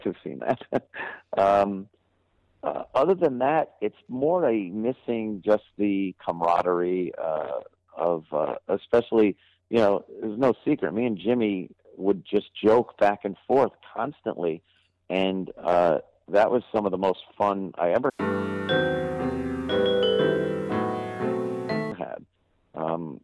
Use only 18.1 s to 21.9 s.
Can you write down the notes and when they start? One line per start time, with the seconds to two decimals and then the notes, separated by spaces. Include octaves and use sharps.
18.19 G2 E3 A3
18.69 E2 D#3 F#3 C4 F#4 C5
19.19 E2 C3 F#3 C4
19.69 A2 G3 C4 D#4 B4
19.86 B4
20.03 A4
20.19 F#2 D#3 G3 C4 E4 C5
20.69 A2 F#3 B3 D#4 F#4
21.20 B2 F#3 A3 C4
21.69 D#3 A3 E5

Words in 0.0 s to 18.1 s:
to have seen that. um, uh, other than that, it's more a missing just the camaraderie uh, of, uh, especially, you know, there's no secret. Me and Jimmy would just joke back and forth constantly, and uh, that was some of the most fun I ever